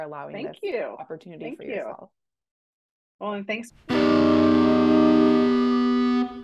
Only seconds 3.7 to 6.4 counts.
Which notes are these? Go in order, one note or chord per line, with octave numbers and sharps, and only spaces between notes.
F3 G#3 B3 D#4 G4 D5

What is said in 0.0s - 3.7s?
allowing Thank this you. opportunity Thank for you. yourself. Well, and thanks